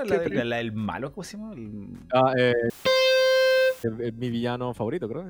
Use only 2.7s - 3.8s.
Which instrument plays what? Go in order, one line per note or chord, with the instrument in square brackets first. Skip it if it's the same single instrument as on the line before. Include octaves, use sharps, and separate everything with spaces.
[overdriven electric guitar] C5